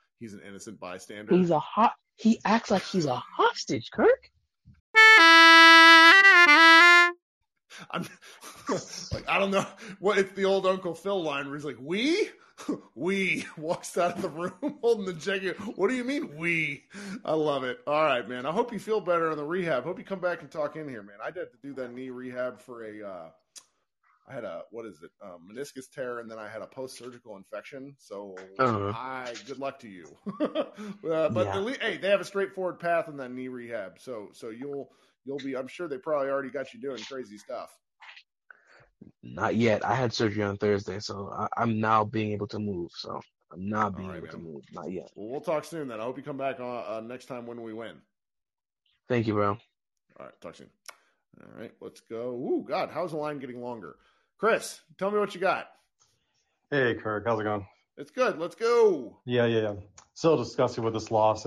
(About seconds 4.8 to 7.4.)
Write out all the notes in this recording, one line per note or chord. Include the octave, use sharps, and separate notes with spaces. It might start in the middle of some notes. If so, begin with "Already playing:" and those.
A4
E4
G4
G4
F4
D4
E4
F4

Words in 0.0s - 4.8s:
he's an innocent bystander. He's a hot. He acts like he's a hostage, Kirk.